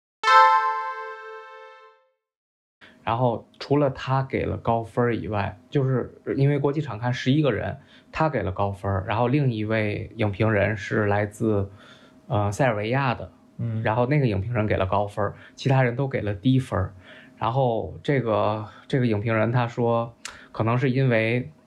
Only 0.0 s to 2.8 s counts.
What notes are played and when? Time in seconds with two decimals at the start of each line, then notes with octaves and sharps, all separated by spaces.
0.23 A4 C5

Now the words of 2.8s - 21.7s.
然后除了他给了高分以外，就是因为国际场刊十一个人，他给了高分，然后另一位影评人是来自呃塞尔维亚的，嗯然后那个影评人给了高分，其他人都给了低分。然后这个这个影评人他说，可能是因为